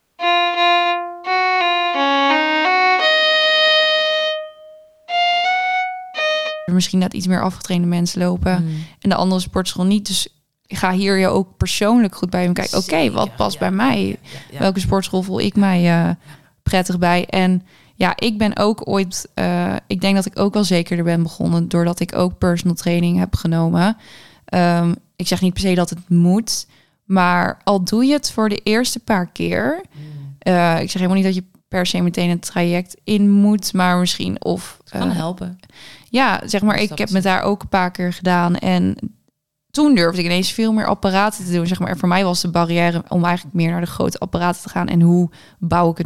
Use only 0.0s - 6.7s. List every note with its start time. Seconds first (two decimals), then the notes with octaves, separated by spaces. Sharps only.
0.21 F4
0.56 F4
1.26 F#4
1.61 F4
1.96 C#4
2.30 D#4
2.65 F#4
3.01 D#5
5.10 F5
5.45 F#5
6.15 D#5